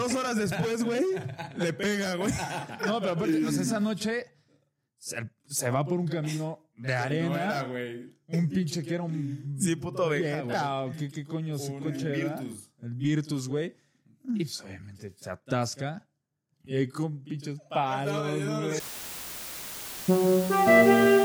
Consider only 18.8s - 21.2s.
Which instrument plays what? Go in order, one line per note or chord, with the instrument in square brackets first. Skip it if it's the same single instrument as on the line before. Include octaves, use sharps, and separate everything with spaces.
[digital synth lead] F#3
G4
[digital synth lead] A#2 [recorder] E5
[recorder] G4